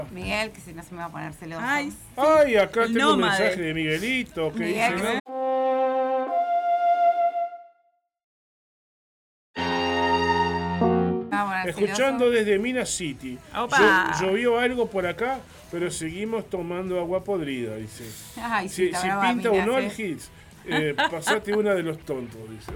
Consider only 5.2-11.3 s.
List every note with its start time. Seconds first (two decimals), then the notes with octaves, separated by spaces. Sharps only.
5.31 C4
6.30 F5
9.58 F2 G#4 A#5
10.81 A#3 F#4